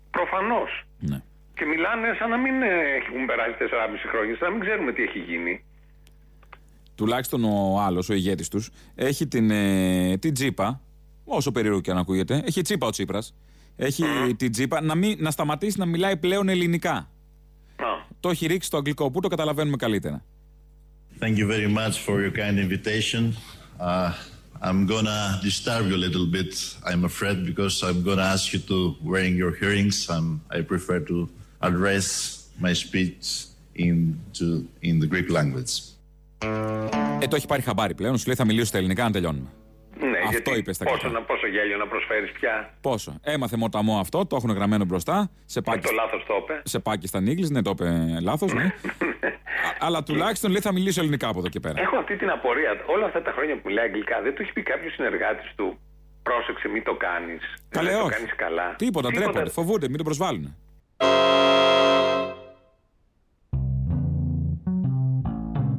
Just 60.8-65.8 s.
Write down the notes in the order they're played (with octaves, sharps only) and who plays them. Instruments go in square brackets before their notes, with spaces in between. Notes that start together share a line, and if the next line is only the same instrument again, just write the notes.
[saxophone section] F#2 C#3 C5 E5
[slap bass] C2
E2 C#3 B3
F#3
C3
A1
A#2 C#3 G#3 C4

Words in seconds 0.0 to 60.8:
Προφανώς. Ναι. Και μιλάνε σαν να μην ε, έχουν περάσει 4,5 χρόνια, σαν να μην ξέρουμε τι έχει γίνει. Τουλάχιστον ο άλλος, ο ηγέτης τους, έχει την, ε, την τζίπα. Όσο περίεργο και αν ακούγεται. Έχει τσίπα ο Τσίπρας. Έχει την τζίπα να, μην, να σταματήσει να μιλάει πλέον ελληνικά. Α, Το έχει ρίξει στο αγγλικό που το καταλαβαίνουμε καλύτερα. Thank you very much for your kind invitation. Uh, I'm gonna disturb you a little bit, I'm afraid, because I'm gonna ask you to wearing your hearings. Um, I prefer to address my speech in, to, in the Greek language. Ε, το έχει πάρει χαμπάρι πλέον. Σου λέει θα μιλήσω στα ελληνικά να τελειώνουμε. ναι, Αυτό είπες στα πόσο, κρατά. να, πόσο γέλιο να προσφέρεις πια. Πόσο. Έμαθε μοταμό αυτό, το έχουν γραμμένο μπροστά. Σε Ε, πάκι, το λάθος το είπε. σε Pakistan English, ναι, το είπε λάθος, ναι. Α- Αλλά τουλάχιστον λέει θα μιλήσω ελληνικά από εδώ και πέρα. Έχω αυτή την απορία. Όλα αυτά τα χρόνια που μιλάει αγγλικά, δεν του έχει πει κάποιος συνεργάτης του. Πρόσεξε, μην το κάνεις. Καλέ, δεν το όχι. κάνεις καλά. Τίποτα, ντρέπονται, φοβούνται, μην το προσβάλλουν.